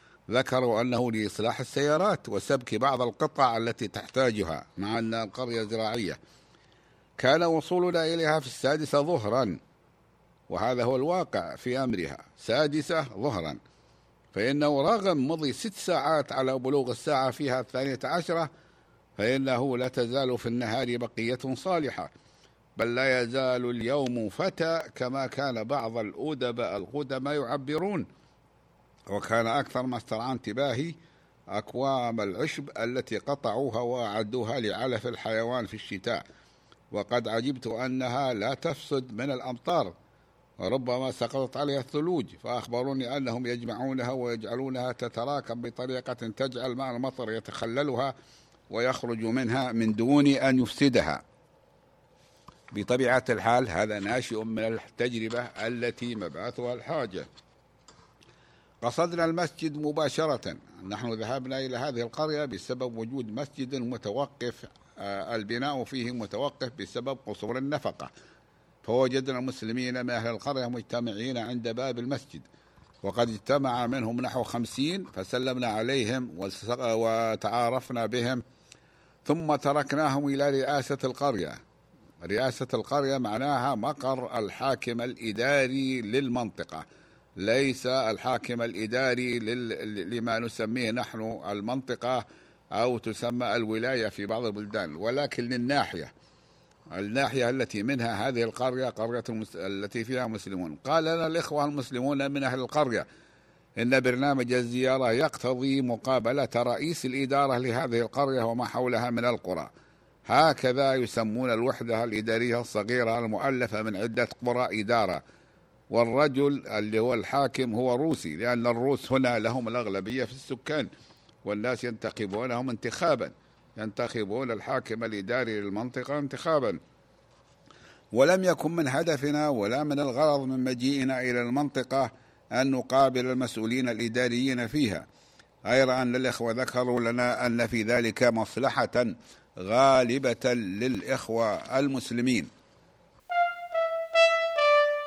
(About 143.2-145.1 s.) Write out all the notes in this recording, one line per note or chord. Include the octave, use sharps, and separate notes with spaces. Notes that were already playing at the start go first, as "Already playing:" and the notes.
F5
E5
E5
D5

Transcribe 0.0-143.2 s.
ذكروا أنه لإصلاح السيارات وسبك بعض القطع التي تحتاجها مع أن القرية زراعية. كان وصولنا إليها في السادسة ظهرا وهذا هو الواقع في أمرها. سادسة ظهرا. فإنه رغم مضي ست ساعات على بلوغ الساعة فيها الثانية عشرة فإنه لا تزال في النهار بقية صالحة. بل لا يزال اليوم فتى كما كان بعض الأدباء القدماء يعبرون. وكان أكثر ما استرعى انتباهي أكوام العشب التي قطعوها وأعدوها لعلف الحيوان في الشتاء. وقد عجبت أنها لا تفسد من الأمطار. وربما سقطت عليها الثلوج فأخبروني أنهم يجمعونها ويجعلونها تتراكم بطريقة تجعل ماء المطر يتخللها ويخرج منها من دون أن يفسدها. بطبيعة الحال هذا ناشئ من التجربة التي مبعثها الحاجة. قصدنا المسجد مباشرة. نحن ذهبنا إلى هذه القرية بسبب وجود مسجد متوقف البناء فيه متوقف بسبب قصور النفقة. فوجدنا المسلمين من أهل القرية مجتمعين عند باب المسجد. وقد اجتمع منهم نحو خمسين فسلمنا عليهم وتعارفنا بهم. ثم تركناهم إلى رئاسة القرية. رئاسة القرية معناها مقر الحاكم الإداري للمنطقة. ليس الحاكم الإداري لما نسميه نحن المنطقة أو تسمى الولاية في بعض البلدان ولكن للناحية. الناحية التي منها هذه القرية قرية المس... التي فيها مسلمون. قال لنا الإخوة المسلمون من أهل القرية إن برنامج الزيارة يقتضي مقابلة رئيس الإدارة لهذه القرية وما حولها من القرى. هكذا يسمون الوحدة الإدارية الصغيرة المؤلفة من عدة قرى إدارة. والرجل اللي هو الحاكم هو روسي لأن الروس هنا لهم الأغلبية في السكان والناس ينتخبونهم انتخابا. ينتخبون الحاكم الإداري للمنطقة انتخابا. ولم يكن من هدفنا ولا من الغرض من مجيئنا إلى المنطقة أن نقابل المسؤولين الإداريين فيها. غير أن الإخوة ذكروا لنا أن في ذلك مصلحة غالبة للإخوة المسلمين.